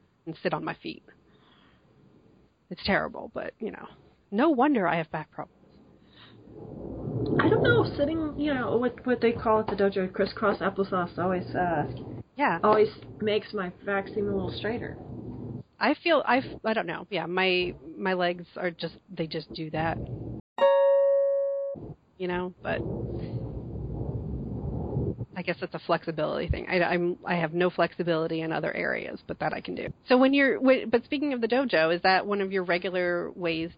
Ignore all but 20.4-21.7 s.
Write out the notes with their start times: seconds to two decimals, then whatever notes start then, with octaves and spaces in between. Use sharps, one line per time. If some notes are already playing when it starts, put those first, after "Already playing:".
20.58 C#5 A#5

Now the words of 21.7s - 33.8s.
you know. But I guess it's a flexibility thing. I, I'm I have no flexibility in other areas, but that I can do. So when you're but speaking of the dojo, is that one of your regular ways